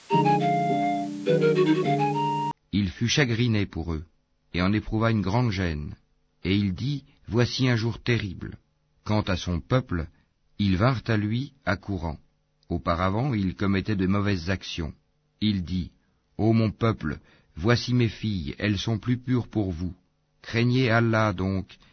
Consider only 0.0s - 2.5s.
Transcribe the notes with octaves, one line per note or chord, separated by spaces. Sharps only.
D3 F3 G#3 D#4 G#4 A#5
G#5
F5
G#3 D4 G#4
D#3 F#3 D4 G#4 B4
A#4
F#4
D#4
F#4
D3 G#3 D4 G#4 F5
G#5
A#5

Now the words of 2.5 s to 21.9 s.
il fut chagriné pour eux, et en éprouva une grande gêne. Et il dit, Voici un jour terrible. Quant à son peuple, ils vinrent à lui accourant. Auparavant, il commettait de mauvaises actions. Il dit, Ô mon peuple, voici mes filles, elles sont plus pures pour vous. Craignez Allah donc,